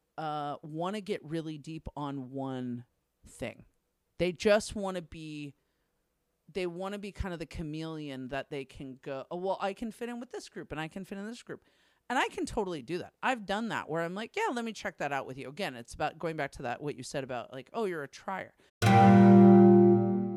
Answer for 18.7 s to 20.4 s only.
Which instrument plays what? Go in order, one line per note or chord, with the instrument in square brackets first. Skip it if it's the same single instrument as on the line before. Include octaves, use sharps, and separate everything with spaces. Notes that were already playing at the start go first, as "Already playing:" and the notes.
[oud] A#2 G3